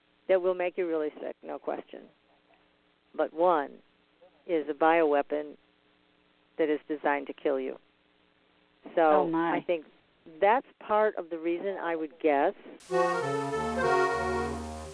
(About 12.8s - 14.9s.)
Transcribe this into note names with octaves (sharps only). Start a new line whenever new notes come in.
F3 F#4
A#4
C#3 A4
D#2 A4
C5
C#3 F#4 A#4
D#2